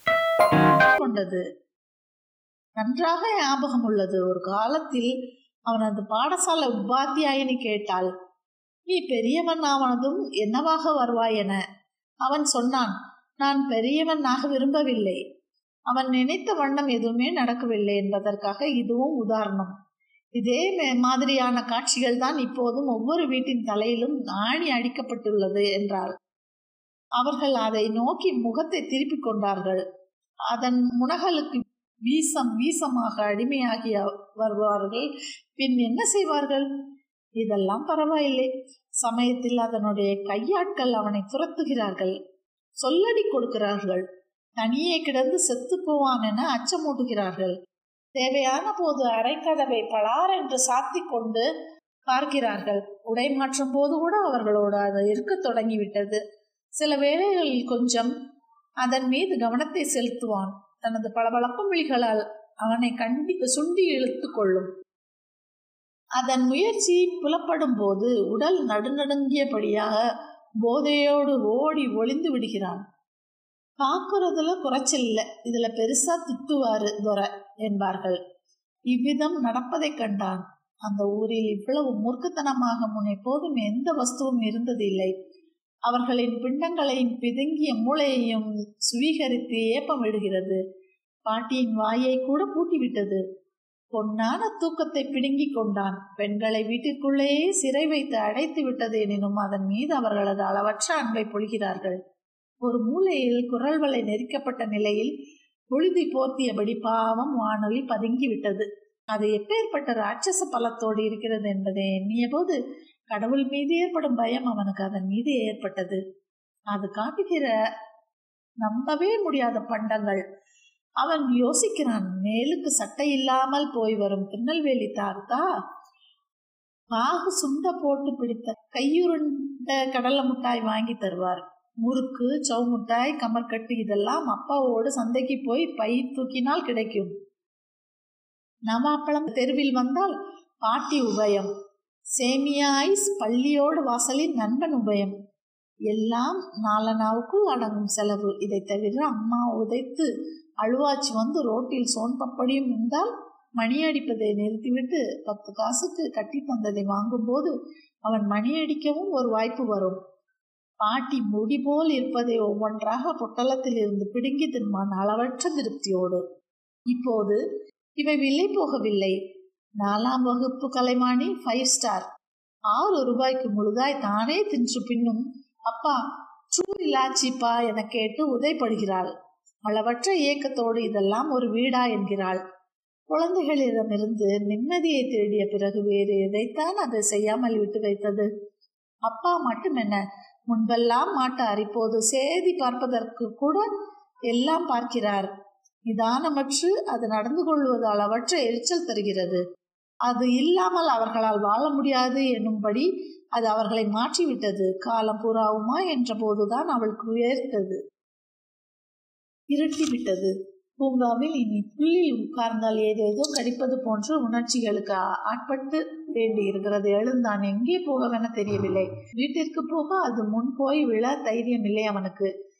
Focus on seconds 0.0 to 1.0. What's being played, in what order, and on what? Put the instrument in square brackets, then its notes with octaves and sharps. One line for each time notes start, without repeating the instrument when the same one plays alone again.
[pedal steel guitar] E5
[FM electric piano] D#5 F5 C6
[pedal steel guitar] D#3 F#3 C#4
G#4 C5 G5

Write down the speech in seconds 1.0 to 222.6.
கொண்டது. நன்றாக ஞாபகம் உள்ளது. ஒரு காலத்தில் அவனது பாடசாலை உபாத்தியாயினி கேட்டாள் நீ பெரியவன் ஆவனதும் என்னவாக வருவாய் என? அவன் சொன்னான் நான் பெரியவன் ஆக விரும்பவில்லை. அவன் நினைத்த வண்ணம் எதுவுமே நடக்கவில்லை என்பதற்காக இதுவும் உதாரணம். இதே மாதிரியான காட்சிகள் தான் இப்போதும் ஒவ்வொரு வீட்டின் தலையிலும் ஆணி அடிக்கப்பட்டுள்ளது என்றாள். அவர்கள் அதை நோக்கி முகத்தை திருப்பிக் கொண்டார்கள். அதன் முனகலுக்கு வீசம் வீசமாக அடிமையாகி வருவார்கள். பின் என்ன செய்வார்கள்? இதெல்லாம் பரவாயில்லை. சமயத்தில் அதனுடைய கையாட்கள் அவனை துரத்துகிறார்கள். சொல்லடி கொடுக்கிறார்கள். தனியே கிடந்து செத்து போவான் என அச்சமூட்டுகிறார்கள். தேவையான போது அரைக்கதவை பலார் என்று சாத்தி கொண்டு பார்க்கிறார்கள். உடை மாற்றும் போது கூட அவர்களோடு அது இருக்க தொடங்கிவிட்டது. சில வேளைகளில் கொஞ்சம் அதன் மீது கவனத்தை செலுத்துவான். தனது பளபளக்கும் விழிகளால் அவனை கண்டித்து சுண்டி இழுத்து கொள்ளும். அதன் முயற்சி புலப்படும் போது உடல் நடுநடுங்கியபடியாக போதையோடு ஓடி ஒளிந்து விடுகிறான். பாக்குறதுல குறைச்சல் இல்லை. இதுல பெருசா திட்டுவாரு துரை என்பார்கள். இவ்விதம் நடப்பதைக் கண்டான். அந்த ஊரில் இவ்வளவு மூர்க்கத்தனமாக முன் எப்போதும் எந்த வஸ்துவும் இருந்ததில்லை. அவர்களின் பிண்டங்களையும் பிதுங்கிய மூளையையும் சுவீகரித்து ஏப்பம் விடுகிறது பாட்டியின் வாயை கூட பூட்டிவிட்டது. பொன்னான தூக்கத்தை பிடுங்கி கொண்டான். பெண்களை வீட்டிற்குள்ளேயே சிறை வைத்து அடைத்து விட்டது எனினும் அதன் மீது அவர்களது அளவற்ற அன்பை பொழிகிறார்கள். ஒரு மூலையில் குரல் வலை நெரிக்கப்பட்ட நிலையில் புழுதி போர்த்தியபடி பாவம் வானொலி பதுங்கிவிட்டது. அது எப்பேற்பட்ட ராட்சச பலத்தோடு இருக்கிறது என்பதை எண்ணிய போது கடவுள் மீது ஏற்படும் பயம் அவனுக்கு அதன் மீது ஏற்பட்டது. அது காட்டுகிற நம்பவே முடியாத பண்டங்கள். அவன் யோசிக்கிறான் மேலுக்கு சட்டை இல்லாமல் போய் வரும் திருநெல்வேலி தாத்தா பாகு சுண்ட போட்டு பிடித்த கையுருண்ட கடலை முட்டாய் வாங்கி தருவார். முறுக்கு சவுமுட்டாய் கமர்கட்டு இதெல்லாம் அப்பாவோடு சந்தைக்கு போய் பை தூக்கினால் கிடைக்கும். நவாப்பழம் தெருவில் வந்தால் பாட்டி உபயம். சேமியா ஐஸ் பள்ளியோடு வாசலின் நண்பன் உபயம். எல்லாம் நாலனாவுக்குள் அடங்கும் செலவு. இதை தவிர அம்மா உதைத்து அழுவாச்சி வந்து ரோட்டில் சோன் பப்படியும் இருந்தால் மணி அடிப்பதை நிறுத்திவிட்டு பத்து காசுக்கு கட்டி தந்ததை வாங்கும்போது அவன் மணி அடிக்கவும் ஒரு வாய்ப்பு வரும். பாட்டி முடி போல் இருப்பதை ஒவ்வொன்றாக பொட்டலத்தில் இருந்து பிடுங்கி தின்பான் அளவற்ற திருப்தியோடு. இப்போது இவை விலை போகவில்லை. நாலாம் வகுப்பு கலைமானி ஃபைவ் ஸ்டார் ஆறு ரூபாய்க்கு முழுதாய் தானே தின்று பின்னும் அப்பா சூ இல்லாச்சிப்பா என கேட்டு உதைப்படுகிறாள். அளவற்ற ஏக்கத்தோடு இதெல்லாம் ஒரு வீடா என்கிறாள். குழந்தைகளிடமிருந்து நிம்மதியை தேடிய பிறகு வேறு எதைத்தான் அதை செய்யாமல் விட்டு வைத்தது? அப்பா மட்டும் என்ன முன்பெல்லாம் மாட்டார் இப்போது சேதி பார்ப்பதற்கு கூட எல்லாம் பார்க்கிறார். நிதானமற்று அது நடந்து கொள்வது அளவற்ற எரிச்சல் தருகிறது. அது இல்லாமல் அவர்களால் வாழ முடியாது என்னும்படி அது அவர்களை மாற்றிவிட்டது. காலம் புறாவுமா என்ற போதுதான் அவளுக்கு உயர்த்தது இருட்டிவிட்டது பூங்காவில் இனி புள்ளி உட்கார்ந்தால் ஏதேதோ கடிப்பது போன்ற உணர்ச்சிகளுக்கு ஆட்பட்டு வேண்டி இருக்கிறது. எழுந்தான் எங்கே போகவென தெரியவில்லை. வீட்டிற்கு போக அது முன் போய் விழ தைரியம் இல்லை அவனுக்கு.